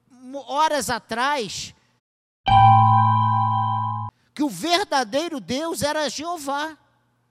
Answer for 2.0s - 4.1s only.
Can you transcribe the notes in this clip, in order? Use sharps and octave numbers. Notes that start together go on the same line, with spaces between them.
A2 G5 G#5 B5 C6